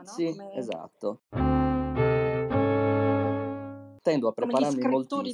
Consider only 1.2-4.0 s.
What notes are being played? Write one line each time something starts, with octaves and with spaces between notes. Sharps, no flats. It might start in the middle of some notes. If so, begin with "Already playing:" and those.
D2 C4
C3 A4 D#5
G#2 C#4 A4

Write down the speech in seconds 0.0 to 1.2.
Sì, come... esatto.